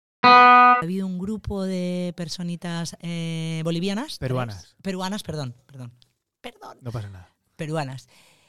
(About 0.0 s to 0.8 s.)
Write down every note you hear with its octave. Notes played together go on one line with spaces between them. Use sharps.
B3